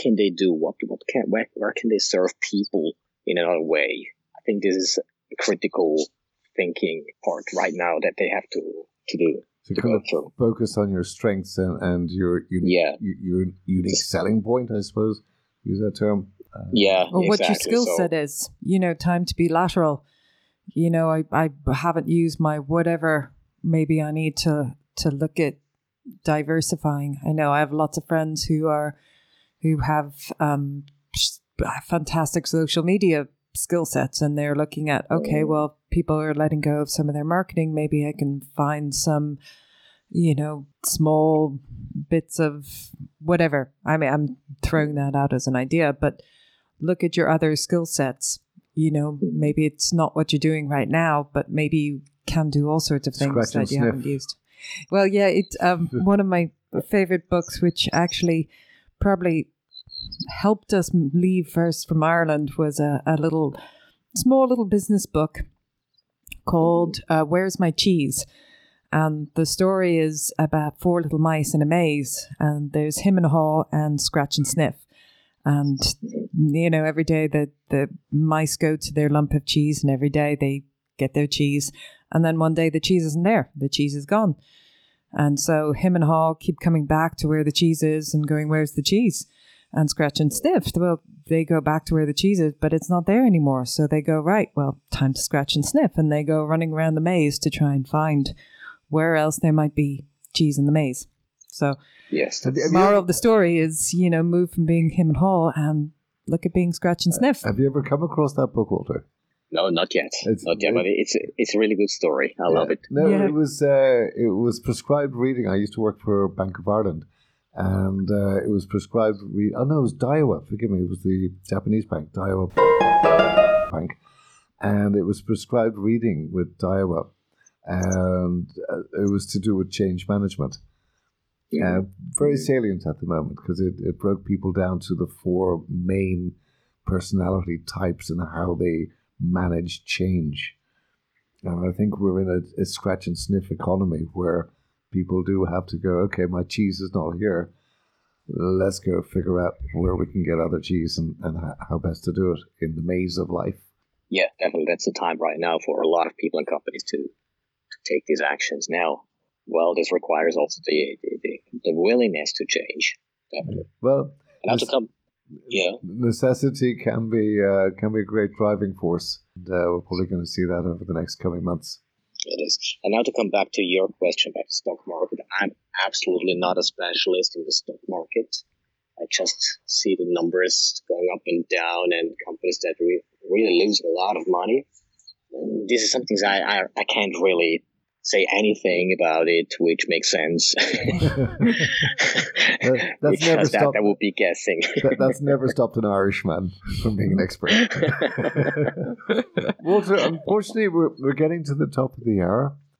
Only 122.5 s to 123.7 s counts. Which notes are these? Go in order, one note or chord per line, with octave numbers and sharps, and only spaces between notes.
A#4 C5 B5
G#5
G#4 B4 D5 E5
F5
D#5